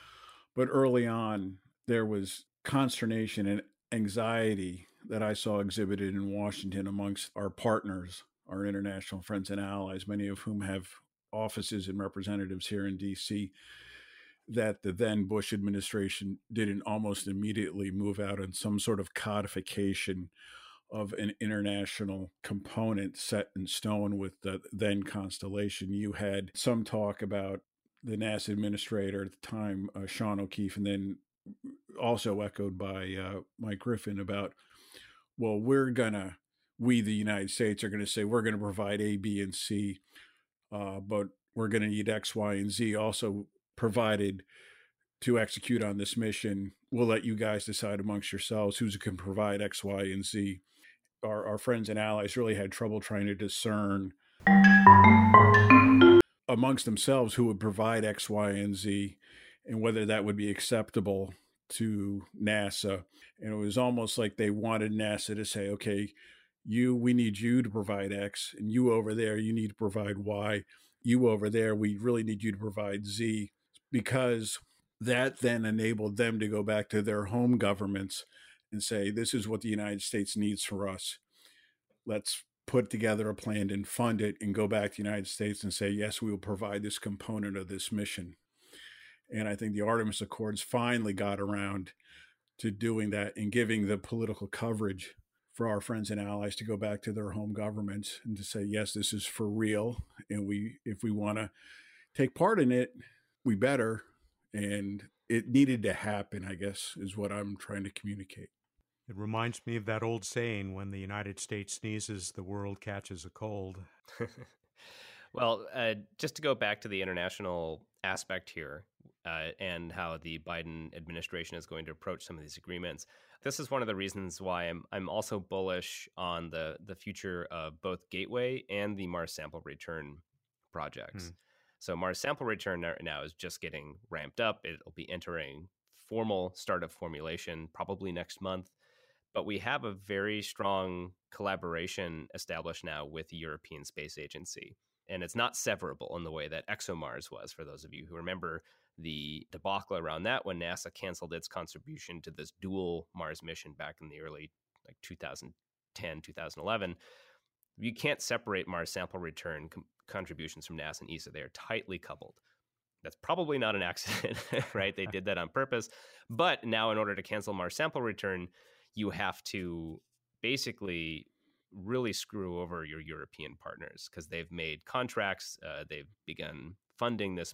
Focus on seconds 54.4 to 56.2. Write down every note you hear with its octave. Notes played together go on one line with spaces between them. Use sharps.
G3
G#6
G2
A3
G#2
A6
C4
F4